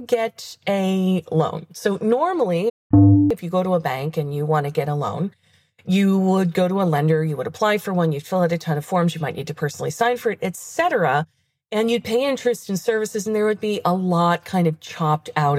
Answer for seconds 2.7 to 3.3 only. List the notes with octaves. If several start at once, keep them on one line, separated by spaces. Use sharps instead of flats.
G#2 D4